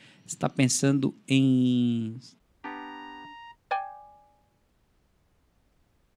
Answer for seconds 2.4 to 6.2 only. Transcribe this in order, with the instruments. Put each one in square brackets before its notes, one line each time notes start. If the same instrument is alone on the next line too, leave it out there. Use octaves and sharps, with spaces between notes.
[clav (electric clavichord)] B3 G4 [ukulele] D4 [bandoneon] A#5
[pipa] D5 G5 G#5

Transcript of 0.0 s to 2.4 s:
está pensando em